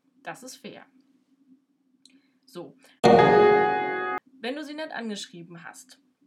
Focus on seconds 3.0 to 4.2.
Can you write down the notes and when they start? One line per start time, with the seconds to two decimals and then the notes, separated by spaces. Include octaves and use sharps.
3.04 A#2 F#3 A#3 F#4
3.19 G#4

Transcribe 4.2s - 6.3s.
wenn du sie nicht angeschrieben hast,